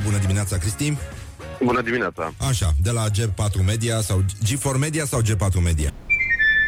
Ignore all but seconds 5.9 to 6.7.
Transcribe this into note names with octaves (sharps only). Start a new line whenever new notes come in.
D7
C7
A#6
A6